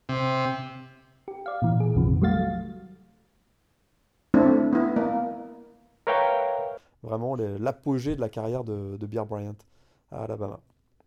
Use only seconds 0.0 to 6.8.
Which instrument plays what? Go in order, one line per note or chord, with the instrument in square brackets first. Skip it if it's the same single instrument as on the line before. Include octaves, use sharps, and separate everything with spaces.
[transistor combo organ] C3
[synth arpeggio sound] G4
D5 F5
A#2 E3
G#4
A#1 F2 C3 D#3 F3
F#3 G3 A3 F#4 F5 A6
[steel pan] A3 C4 D4 E4
B3 E4
A#3
[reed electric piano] A#4 B4 C#5 E5 F5 G5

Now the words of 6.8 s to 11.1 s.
vraiment l'apogée de la carrière de Bear Bryant à Alabama.